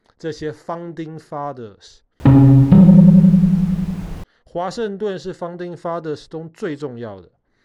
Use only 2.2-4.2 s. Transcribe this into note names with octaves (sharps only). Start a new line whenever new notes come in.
C3 C#4
E3 F#3 G3